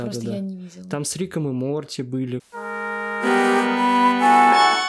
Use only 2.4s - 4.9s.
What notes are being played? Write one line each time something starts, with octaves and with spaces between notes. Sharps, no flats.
G#3 A#4
G3 B3 G4
B5
E4 F#4 A4 G#5
F#5 C#6 A6